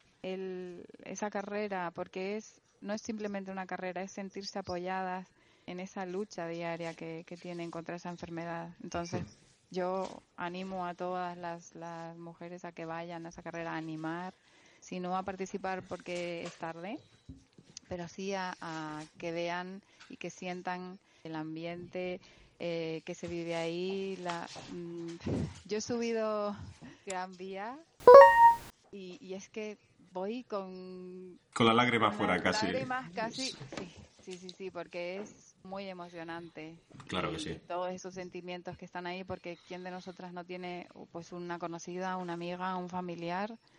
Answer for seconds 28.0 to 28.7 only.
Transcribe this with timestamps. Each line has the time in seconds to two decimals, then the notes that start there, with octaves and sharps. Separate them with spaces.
28.07 B4
28.14 C#5
28.21 A#5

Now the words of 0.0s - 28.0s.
el, esa carrera, porque es no es simplemente una carrera, es sentirse apoyadas en esa lucha diaria que, que tienen contra esa enfermedad. Entonces, yo animo a todas las, las mujeres a que vayan a esa carrera a animar, si no a participar porque es tarde, pero sí a, que vean y que sientan el ambiente eh, que se vive ahí. La, mm, yo he subido Gran Vía